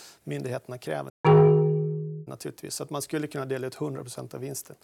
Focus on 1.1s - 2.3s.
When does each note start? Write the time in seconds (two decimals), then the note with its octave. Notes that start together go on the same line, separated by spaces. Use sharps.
1.25 D#3 F#4 G#4 G5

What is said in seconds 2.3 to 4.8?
naturligtvis. Så att man skulle kunna dela ut 100% av vinsten.